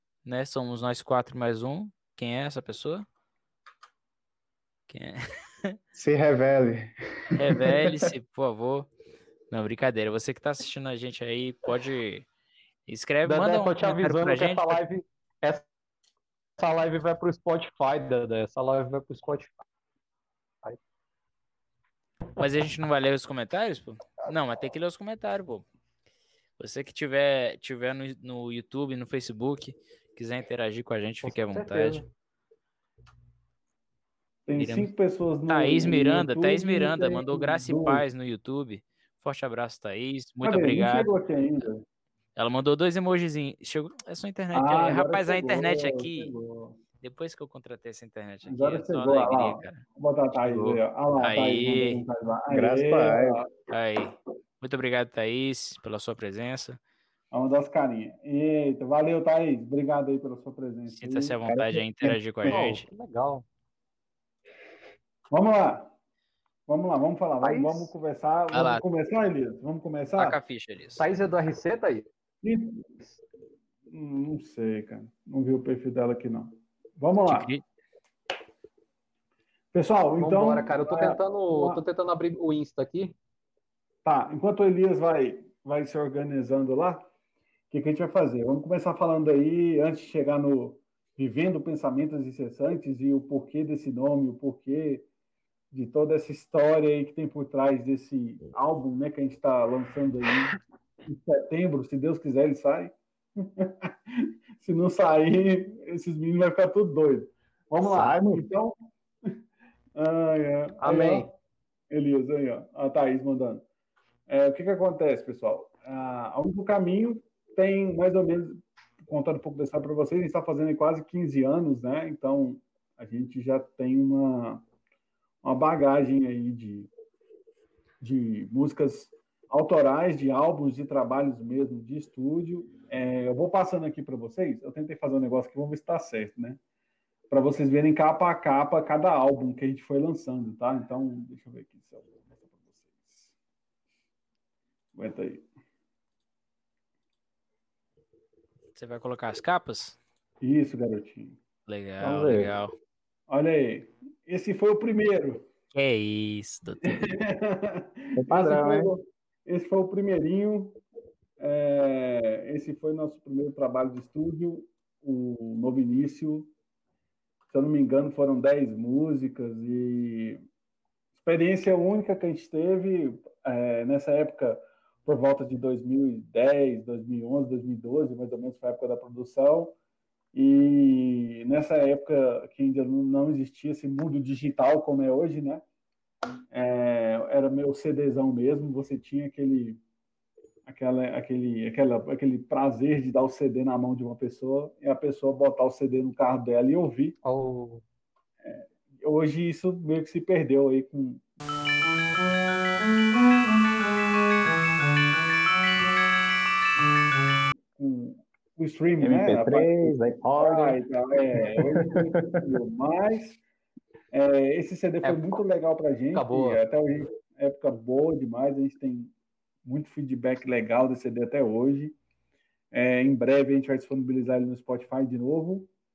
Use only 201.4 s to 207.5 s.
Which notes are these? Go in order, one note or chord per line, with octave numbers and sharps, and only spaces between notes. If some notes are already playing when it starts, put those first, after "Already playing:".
Already playing: D3
E6
A6 D7 F#7
E3 E6
G#6 D7 F#7
F#3 E6
G#6 D7 F#7
F#6
B6 F#7
A3 G#6
D7 F#7
B3 C#6
E6 G#6 B6 E7
A3 D6
F#6 A6 C#7
G#3 F#6
B6 E7
C#6
G#6 C#7
E3 G#6
C#7 E7
D3 F#6
A6 D7 F#7
E3 F#6
A6 D7
F#3 E6
B6 F#7
F#3 D6
G#6 C#7
G#6
B6 D7 F#7
D6
A6 E7
D3 D6
A6 C#7
C#3 F#6
A6 D7 F#7